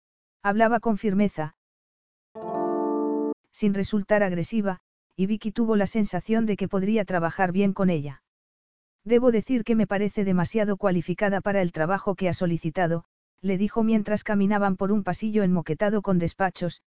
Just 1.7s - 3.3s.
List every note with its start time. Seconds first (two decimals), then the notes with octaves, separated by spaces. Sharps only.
2.35 A3
2.42 F3
2.48 G3
2.54 D4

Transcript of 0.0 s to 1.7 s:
Hablaba con firmeza,